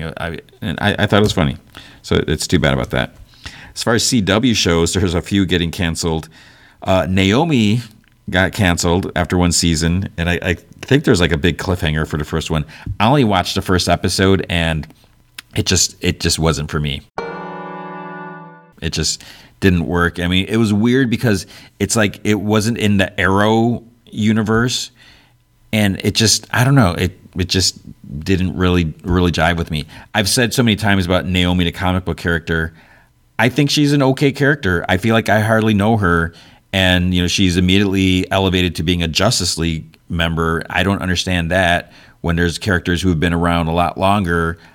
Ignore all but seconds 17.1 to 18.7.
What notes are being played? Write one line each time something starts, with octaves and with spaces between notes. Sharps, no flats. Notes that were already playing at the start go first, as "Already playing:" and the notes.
E3 F#3 D4 A#4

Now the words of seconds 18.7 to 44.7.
It just didn't work. I mean, it was weird because it's like it wasn't in the Arrow universe, and it just I don't know it it just didn't really really jive with me. I've said so many times about Naomi, the comic book character. I think she's an okay character. I feel like I hardly know her, and you know she's immediately elevated to being a Justice League member. I don't understand that when there's characters who have been around a lot longer.